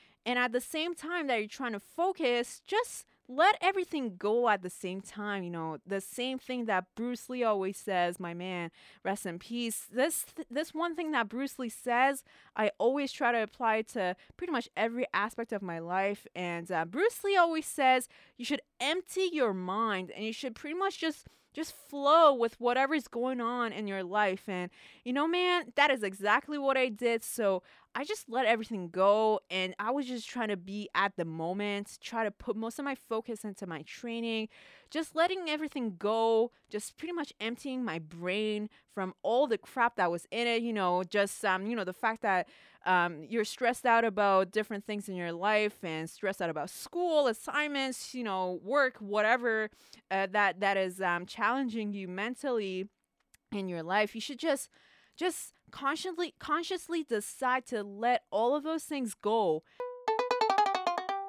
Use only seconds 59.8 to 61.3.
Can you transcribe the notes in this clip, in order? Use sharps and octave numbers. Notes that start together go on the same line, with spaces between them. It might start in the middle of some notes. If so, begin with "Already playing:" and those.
Already playing: B4
A4
B4
B4
A4
G4
G#4
G4
F#4
F4
F#4
G4